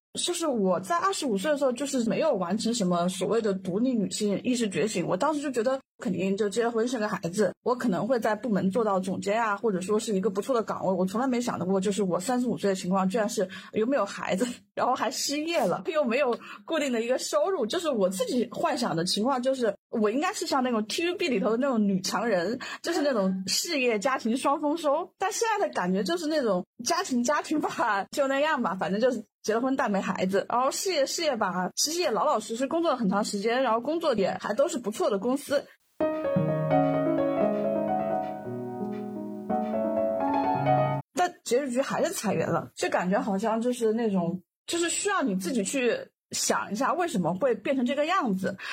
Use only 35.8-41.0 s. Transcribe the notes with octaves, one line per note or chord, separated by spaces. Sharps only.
D#4 D#5
C#5
D#3
D#5
C#4 D#5 F#5
D#5
E4
C#5
E5
G#3 D#5
C#5 E5
D#4
F#5
E5
D#4 D#5 F#5
B2
G#3
D#4
A3 D#5 F#5
C#5 E5
D#4
C#5 E5
C#4 G#5
A5
E5 G#5
F#5 A5
C#3
D#5 F#5
D#5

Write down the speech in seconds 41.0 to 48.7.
但结局还是裁员了，就感觉好像就是那种，就是需要你自己去想一下为什么会变成这个样子，